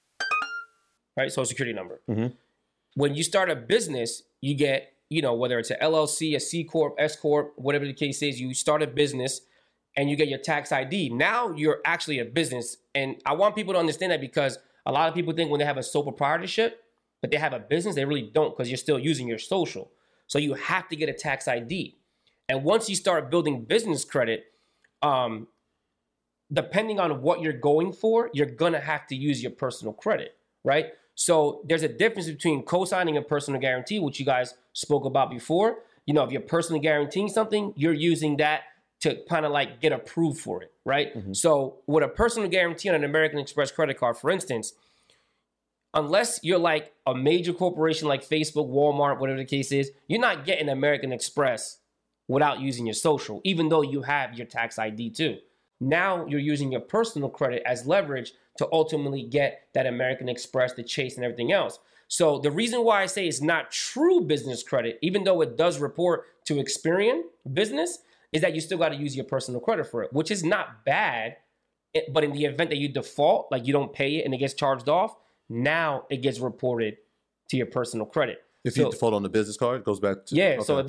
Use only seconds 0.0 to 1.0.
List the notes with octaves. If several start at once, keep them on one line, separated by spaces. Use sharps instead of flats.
G6
D#6
F6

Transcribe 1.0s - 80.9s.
right? Social security number. When you start a business, you get, you know, whether it's a LLC, a C Corp, S Corp, whatever the case is, you start a business and you get your tax ID. Now you're actually a business. And I want people to understand that because a lot of people think when they have a sole proprietorship, but they have a business, they really don't because you're still using your social. So you have to get a tax ID. And once you start building business credit, um, depending on what you're going for, you're gonna have to use your personal credit, right? So there's a difference between co-signing a personal guarantee, which you guys spoke about before. You know, if you're personally guaranteeing something, you're using that to kind of like get approved for it, right? Mm-hmm. So with a personal guarantee on an American Express credit card, for instance, unless you're like a major corporation like Facebook, Walmart, whatever the case is, you're not getting American Express without using your social, even though you have your tax ID too. Now you're using your personal credit as leverage to ultimately get that American Express, the Chase, and everything else. So the reason why I say it's not true business credit, even though it does report to Experian business, is that you still got to use your personal credit for it, which is not bad. But in the event that you default, like you don't pay it and it gets charged off, now it gets reported to your personal credit. If So- you default on the business card, it goes back to yeah, so if